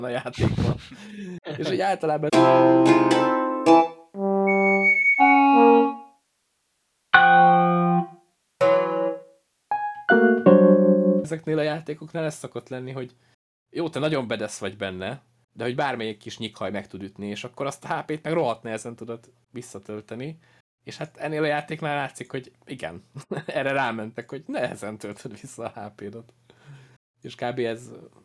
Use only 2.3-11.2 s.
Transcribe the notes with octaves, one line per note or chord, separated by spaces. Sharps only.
C3 F3 C4 E4
G#3 D#4 F4
C4 A4 B5
E3 A5
G3
C#7
C#4 F#5
A#3
F3 F#5 G5 C#6 F#6
E3 F#3 F4 B4
G#5
A3 A#3 F#4 F5 F#6
F#3 G3 D4 F#4 C5 C#5